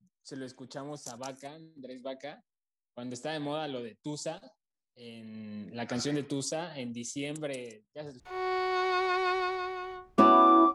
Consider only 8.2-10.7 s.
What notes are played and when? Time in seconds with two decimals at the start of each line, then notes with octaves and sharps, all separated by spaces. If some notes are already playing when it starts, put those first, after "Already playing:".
8.31 F#4
10.18 B3 C#4 E4 F#4 D6